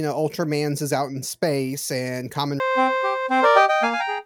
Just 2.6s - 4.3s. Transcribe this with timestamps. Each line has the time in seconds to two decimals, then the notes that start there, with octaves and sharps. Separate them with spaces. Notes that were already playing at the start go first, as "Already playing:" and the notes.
Already playing: C5
2.77 C4
3.03 G4
3.30 C4 C5
3.43 A#4 D5
3.56 G4 D#5 G5
3.69 D#5 G5
3.83 A#3 F5 G#5
3.93 G#5
4.00 G5 A#5
4.08 G#4